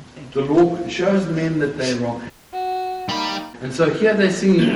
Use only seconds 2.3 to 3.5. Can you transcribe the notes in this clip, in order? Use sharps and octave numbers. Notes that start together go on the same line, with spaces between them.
F#4
G3 A#3 D#4 B5